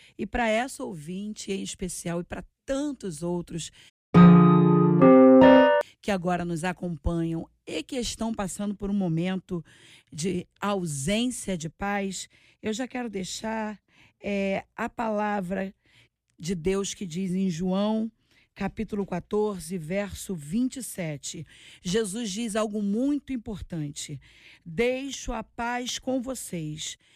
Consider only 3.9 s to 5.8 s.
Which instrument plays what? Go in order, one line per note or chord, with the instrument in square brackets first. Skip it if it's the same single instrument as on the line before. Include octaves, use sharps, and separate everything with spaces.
[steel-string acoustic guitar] D3 F3 [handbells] G#4 D#6
[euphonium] C4 [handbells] G4
[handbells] B4 D5 A#5 [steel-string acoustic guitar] D#5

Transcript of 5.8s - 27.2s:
que agora nos acompanham e que estão passando por um momento de ausência de paz, eu já quero deixar é, a palavra de Deus que diz em João capítulo 14, verso 27. Jesus diz algo muito importante: Deixo a paz com vocês.